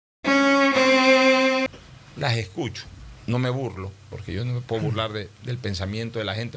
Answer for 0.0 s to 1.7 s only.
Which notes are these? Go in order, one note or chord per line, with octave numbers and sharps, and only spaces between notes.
C#4
C4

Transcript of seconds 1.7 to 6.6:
Las escucho. No me burlo, porque yo no me puedo burlar de- del pensamiento de la gente,